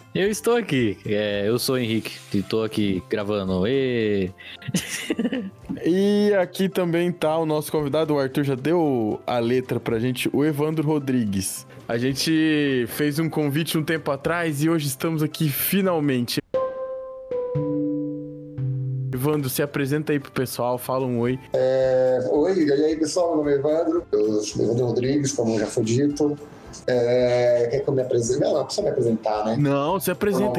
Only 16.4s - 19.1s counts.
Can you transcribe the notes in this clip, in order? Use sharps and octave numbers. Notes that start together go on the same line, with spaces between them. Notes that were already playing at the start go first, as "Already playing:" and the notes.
C5
B4
D3
C3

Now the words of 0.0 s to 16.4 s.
Eu estou aqui. É, eu sou o Henrique e tô aqui gravando. E... e aqui também tá o nosso convidado, o Arthur já deu a letra pra gente, o Evandro Rodrigues. A gente fez um convite um tempo atrás e hoje estamos aqui finalmente.